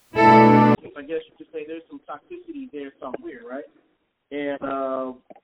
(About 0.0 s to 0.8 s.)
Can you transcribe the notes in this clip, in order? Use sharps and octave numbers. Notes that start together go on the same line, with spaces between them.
B2 A3 D4 E4 A4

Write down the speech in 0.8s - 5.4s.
things, I guess you could say there's some toxicity there somewhere, right? And uh,